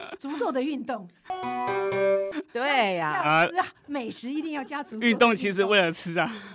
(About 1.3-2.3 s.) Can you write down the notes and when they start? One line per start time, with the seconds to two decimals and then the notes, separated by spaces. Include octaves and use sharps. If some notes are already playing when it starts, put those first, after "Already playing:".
Already playing: F#4
1.43 B3
1.67 G3
1.92 G3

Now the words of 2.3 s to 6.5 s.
对呀，啊，美食一定要加足够的运动，运动其实为了吃啊，